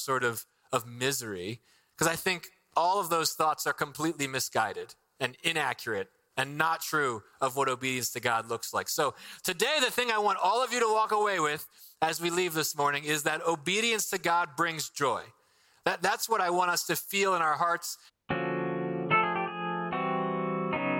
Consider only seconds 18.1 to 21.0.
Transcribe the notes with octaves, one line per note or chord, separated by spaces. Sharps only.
D3 F3 A#3 C#4 F#4
F3 A3 D4 A4
G#4
G4
G#4
E3 G3 C4 F#4
C#3 F#3 B3 D#4